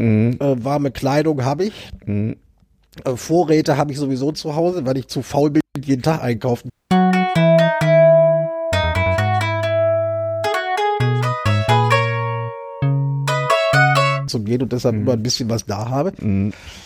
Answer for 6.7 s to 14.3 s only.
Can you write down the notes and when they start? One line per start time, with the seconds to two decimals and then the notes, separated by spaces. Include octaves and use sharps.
6.91 F#3 F#4
7.13 F#4
7.35 E3 E4
7.59 D#4
7.81 D#3 E4
8.72 F#2 D#4
8.84 E2
8.95 F#2 E4
9.06 F#2
9.18 G#2 F#4
9.41 E4
9.63 E4
10.44 G#4
10.54 F#4
10.77 G#4
11.00 B2 G#4
11.23 B4 D#5
11.46 G#2 C#5 E5
11.68 A#2 G#4 B4
11.91 A#4 C#5
12.82 C#3
13.28 B4 D#5
13.50 C#5 E5
13.73 C#3 D#5 F#5
13.95 C#5 E5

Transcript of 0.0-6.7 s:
Mhm. Äh, warme Kleidung habe ich. Mhm. Äh, Vorräte habe ich sowieso zu Hause, weil ich zu faul bin, jeden Tag einkaufen